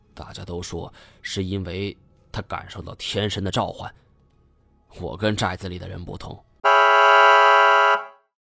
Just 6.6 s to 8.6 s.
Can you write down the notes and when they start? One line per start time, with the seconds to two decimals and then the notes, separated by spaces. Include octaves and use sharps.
6.65 G#4 C#5 E5 G5 B5 F6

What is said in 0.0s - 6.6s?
大家都说是因为他感受到天神的召唤。我跟寨子里的人不同，